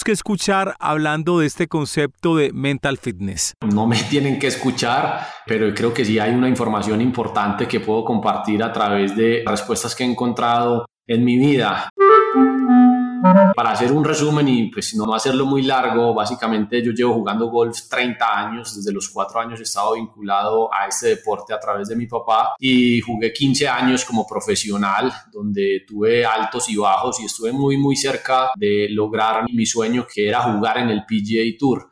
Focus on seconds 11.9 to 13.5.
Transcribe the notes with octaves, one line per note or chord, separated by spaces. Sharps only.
G4
A4
C4
B3
F#3
G3